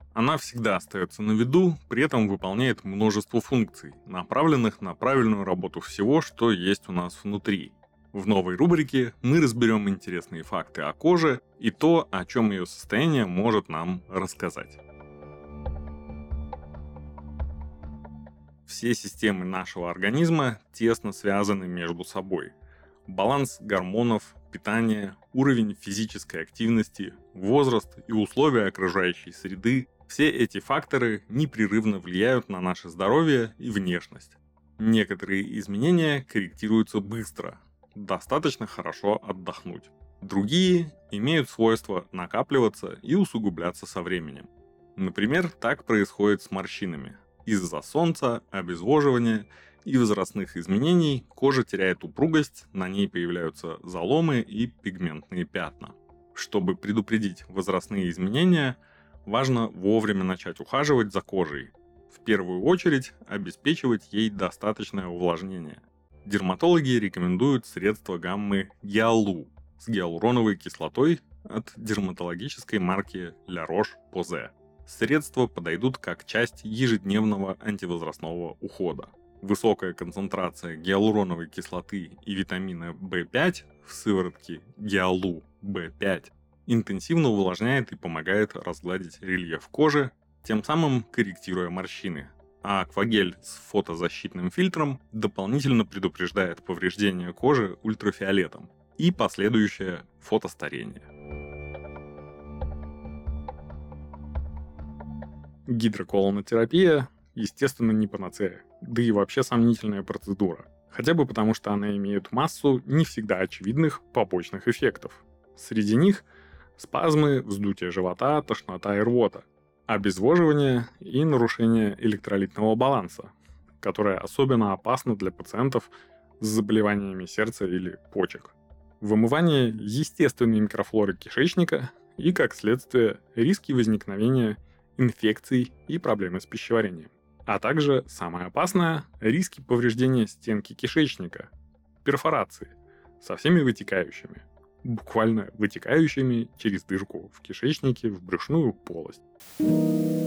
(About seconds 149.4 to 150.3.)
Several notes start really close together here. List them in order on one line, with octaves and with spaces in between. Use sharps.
D#4 G3 A#3 E3